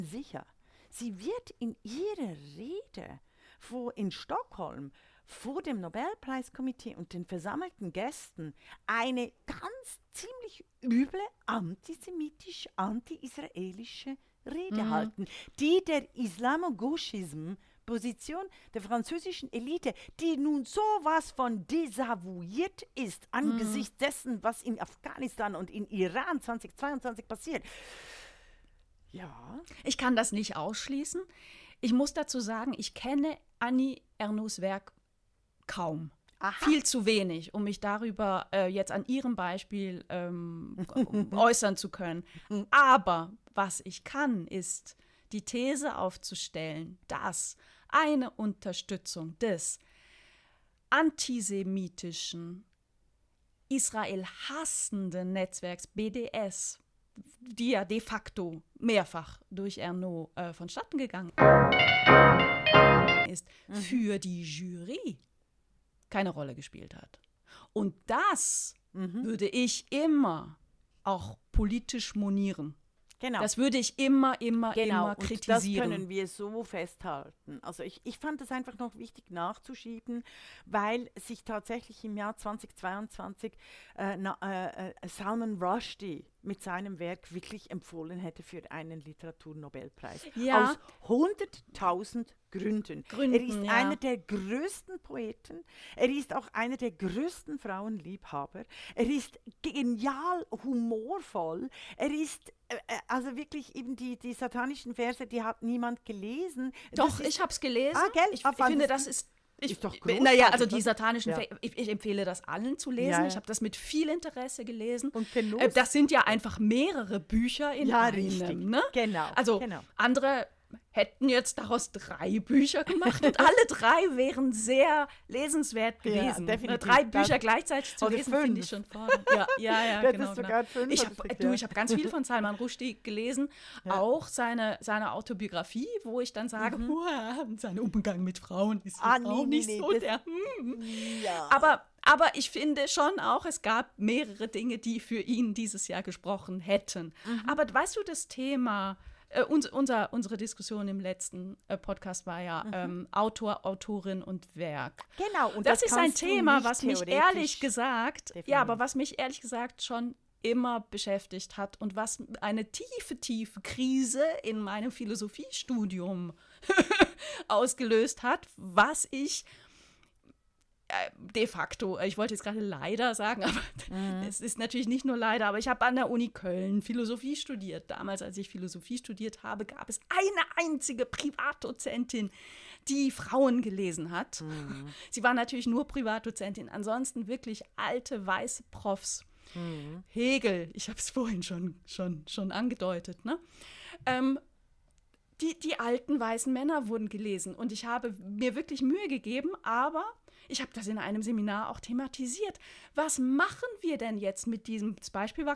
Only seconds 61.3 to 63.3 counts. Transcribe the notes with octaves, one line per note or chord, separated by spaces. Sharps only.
C#2 C#3 F3 C4 D#4
F#5
F5
F#5
C#2 C#3 F3 C4 D#4 F#5
F5
D#5
C#2 C#3 F3 C4 D#4 F5
F5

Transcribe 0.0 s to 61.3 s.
sicher, sie wird in ihrer Rede vor, in Stockholm vor dem Nobelpreiskomitee und den versammelten Gästen eine ganz ziemlich üble antisemitisch, Rede halten, die der Islamogauchism Position der französischen Elite, die nun sowas von desavouiert ist angesichts dessen, was in Afghanistan und in Iran 2022 passiert. Ja. Ich kann das nicht ausschließen. Ich muss dazu sagen, ich kenne Annie Ernaux Werk kaum. Aha. Viel zu wenig, um mich darüber äh, jetzt an ihrem Beispiel ähm, äußern zu können. Aber was ich kann, ist die These aufzustellen, dass eine Unterstützung des antisemitischen, Israel hassenden Netzwerks BDS, die ja de facto mehrfach durch Ernaud äh, vonstatten gegangen